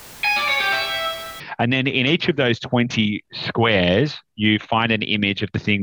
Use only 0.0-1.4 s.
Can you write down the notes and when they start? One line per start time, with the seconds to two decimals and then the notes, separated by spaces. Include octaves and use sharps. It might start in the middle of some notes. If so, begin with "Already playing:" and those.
0.24 G#5
0.36 D5
0.48 C#5
0.60 G4
0.72 E5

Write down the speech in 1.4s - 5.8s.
And then in each of those 20 squares, you find an image of the thing